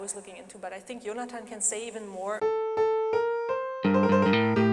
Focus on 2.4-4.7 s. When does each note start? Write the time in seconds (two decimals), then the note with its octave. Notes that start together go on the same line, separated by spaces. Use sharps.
2.41 A4
2.77 A4
3.13 A#4
3.49 C5
3.84 G2 A#4
3.94 C5
4.03 A#4
4.09 G2 C5
4.22 G2 A#4
4.33 A2
4.56 A2 G4